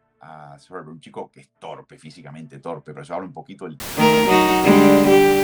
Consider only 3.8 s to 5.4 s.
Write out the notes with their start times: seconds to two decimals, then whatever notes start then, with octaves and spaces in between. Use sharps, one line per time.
3.97 D#3 A3 A#4
4.26 F#3 D#4 F#4
4.63 D3 G3 G#3
5.08 G4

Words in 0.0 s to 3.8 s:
a Herbert, un chico que es torpe, físicamente torpe, pero eso habla un poquito del